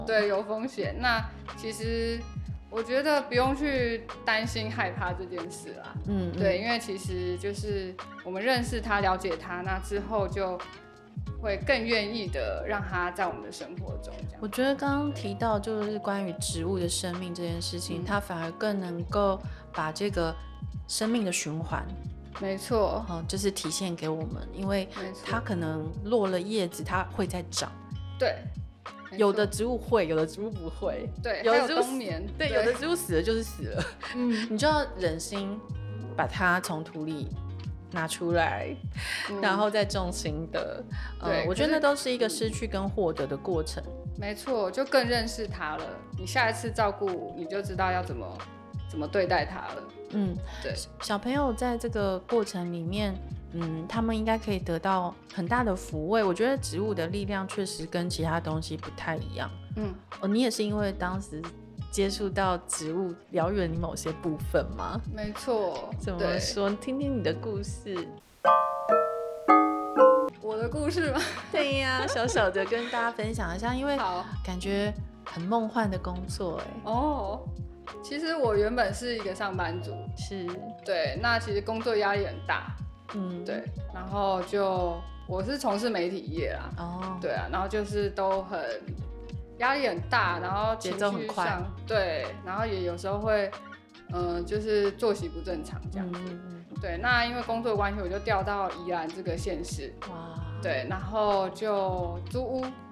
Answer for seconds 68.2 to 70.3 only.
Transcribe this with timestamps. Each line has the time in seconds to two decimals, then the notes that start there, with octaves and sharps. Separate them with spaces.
68.45 C#5 D#5 F5 A5 C6 D6
68.89 A#4 D#5 E5
69.48 D#4 G#4 C#5 F#5 G5 D#6
69.96 D4 A#4 C5 C6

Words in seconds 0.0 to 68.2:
对，有风险。那其实。我觉得不用去担心害怕这件事啦。嗯，嗯，对，因为其实就是我们认识他、了解他，那之后就会更愿意的让他在我们的生活中。这样，我觉得刚刚提到就是关于植物的生命这件事情，它反而更能够把这个生命的循环。没错，哦，就是体现给我们，因为它可能落了叶子，它会再长。对，有的植物会，有的植物不会。对，有的植物冬眠，对，有的植物死了就是死了。嗯，你就要忍心把它从土里拿出来，嗯、然后再种新的。对、呃，我觉得那都是一个失去跟获得的过程。没错，就更认识它了。你下一次照顾，你就知道要怎么怎么对待它了。嗯，对，小朋友在这个过程里面，嗯，他们应该可以得到很大的抚慰。我觉得植物的力量确实跟其他东西不太一样。嗯，哦，你也是因为当时接触到植物，疗愈你某些部分吗？没错。怎么说？听听你的故事。